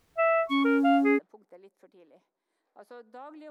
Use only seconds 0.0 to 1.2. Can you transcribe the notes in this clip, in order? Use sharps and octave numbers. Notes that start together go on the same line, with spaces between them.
E5
C#4 C#6
A#4
F5
G#4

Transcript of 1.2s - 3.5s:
det punktet litt for tidlig. Altså Daglig